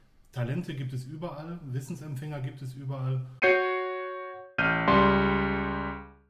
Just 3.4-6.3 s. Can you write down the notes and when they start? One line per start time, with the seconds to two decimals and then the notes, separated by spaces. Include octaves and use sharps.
3.42 F#4 C#5 G6 C7 C#7 D#7
4.58 A1 F6 G6 D#7
4.88 C#2 G3 C6